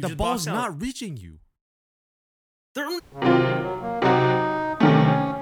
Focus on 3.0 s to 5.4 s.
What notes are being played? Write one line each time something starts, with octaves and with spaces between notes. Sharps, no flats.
C#3
C3 D#3 F#3 C4 F4
D#3
F#3
A#3
C3 F#3 C4 D#4 F#4
C3 D#3 A3 C#4
C#4